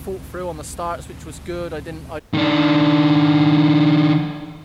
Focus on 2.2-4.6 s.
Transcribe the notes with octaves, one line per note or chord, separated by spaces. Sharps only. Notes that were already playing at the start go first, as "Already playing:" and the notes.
D#3 D4